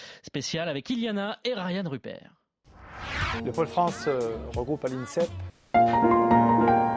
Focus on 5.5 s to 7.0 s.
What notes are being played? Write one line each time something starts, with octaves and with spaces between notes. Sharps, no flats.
A#2 F5
A#5
A#3 F4
C6
A#2 A#5
A#5
A#3 F4
G5